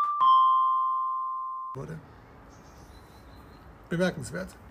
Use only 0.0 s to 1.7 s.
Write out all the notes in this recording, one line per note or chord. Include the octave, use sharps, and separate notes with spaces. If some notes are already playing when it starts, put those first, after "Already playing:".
Already playing: D6
C6